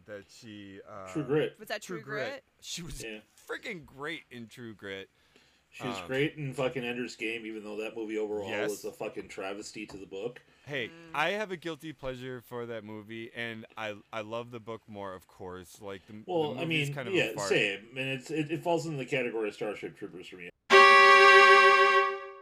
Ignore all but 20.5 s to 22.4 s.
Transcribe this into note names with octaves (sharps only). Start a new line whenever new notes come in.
G4 C#5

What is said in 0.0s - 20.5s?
That she uh, True Grit. Was that True, Grit? She was Yeah. freaking great in True Grit. She's Um, great in fucking Ender's Game, even though that movie overall Yes. was a fucking travesty to the book. Hey, Mm. I have a guilty pleasure for that movie, and I I love the book more, of course. Like the, Well, the I movie's mean, kind of a yeah, fart. same, and it's it, it falls in the category of Starship Troopers for me.